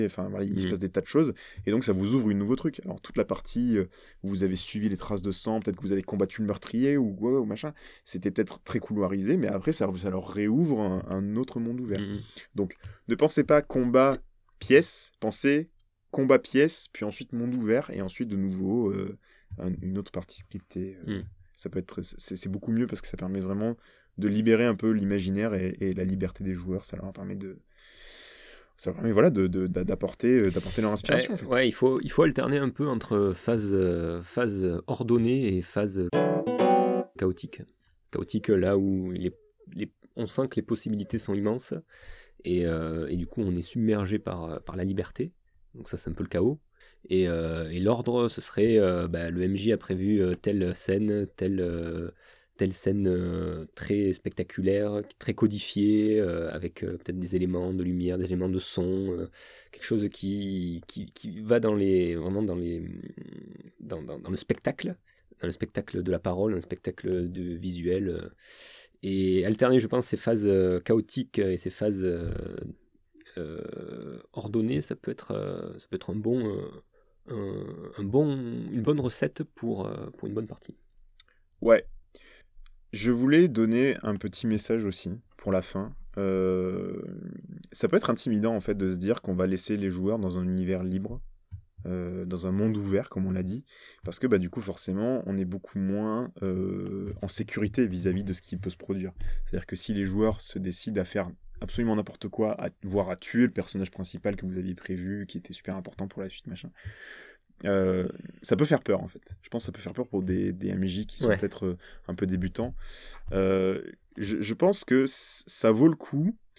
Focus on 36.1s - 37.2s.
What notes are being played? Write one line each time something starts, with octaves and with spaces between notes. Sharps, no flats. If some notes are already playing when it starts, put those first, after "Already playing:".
D3 E3 F#3
B3
F#3 G3 B3 C4 F#4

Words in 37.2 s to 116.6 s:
chaotique. Chaotique, là où les, les- on sent que les possibilités sont immenses, et, euh, et du coup on est submergé par, par la liberté. Donc ça c'est un peu le chaos. Et, euh, et l'ordre, ce serait, euh, bah, le MJ a prévu euh, telle scène, telle, euh, telle scène euh, très spectaculaire, très codifiée, euh, avec euh, peut-être des éléments de lumière, des éléments de son, quelque chose qui, qui, qui va dans les, vraiment dans, les, dans, dans, le spectacle, dans le spectacle de la parole, dans le spectacle de visuel. et alterner, je pense, ces phases chaotiques et ces phases ordonnées, ça peut être, ça peut être un bon, un, bon, une bonne recette pour, pour une bonne partie. Ouais. Je voulais donner un petit message aussi pour la fin. Euh, ça peut être intimidant en fait de se dire qu'on va laisser les joueurs dans un univers libre, euh, dans un monde ouvert comme on l'a dit, parce que bah du coup forcément on est beaucoup moins euh, en sécurité vis-à-vis de ce qui peut se produire. C'est-à-dire que si les joueurs se décident à faire absolument n'importe quoi, à, voire à tuer le personnage principal que vous aviez prévu, qui était super important pour la suite, machin, euh, ça peut faire peur en fait. Je pense que ça peut faire peur pour des, des MJ qui sont Ouais. peut-être euh, un peu débutants. Euh, je, je pense que ça vaut le coup